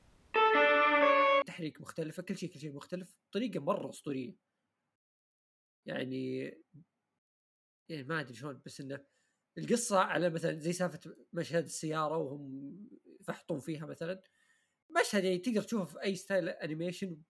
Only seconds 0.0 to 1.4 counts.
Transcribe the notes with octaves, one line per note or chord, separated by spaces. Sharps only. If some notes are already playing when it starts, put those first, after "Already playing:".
A4
D4
C#5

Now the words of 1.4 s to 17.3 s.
تحريك مختلفة كل شيء كل شيء مختلف طريقه مرة أسطورية يعني يعني ما أدري شلون بس إنه القصة على مثلا زي سالفة مشهد السيارة وهم يفحطون فيها مثلا مشهد يعني تقدر تشوفه في أي style animation